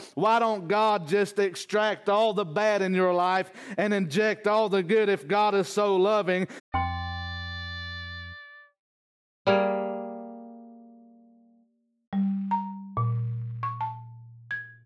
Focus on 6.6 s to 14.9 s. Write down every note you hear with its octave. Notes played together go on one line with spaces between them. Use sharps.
F2 D5 G5 C6
G3 A#3 G#4
G3
A#5
A#2
C#6
A5
G#6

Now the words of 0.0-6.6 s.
Why don't God just extract all the bad in your life and inject all the good if God is so loving?